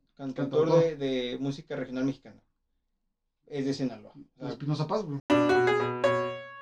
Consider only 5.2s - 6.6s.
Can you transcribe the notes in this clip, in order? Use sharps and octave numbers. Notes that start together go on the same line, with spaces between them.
B2 D4
F#4
B2
G#4
B2
B2 C#5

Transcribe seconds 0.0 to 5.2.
cantautor de, de música regional mexicana. Es de Sinaloa. Espinosa Paz, güey.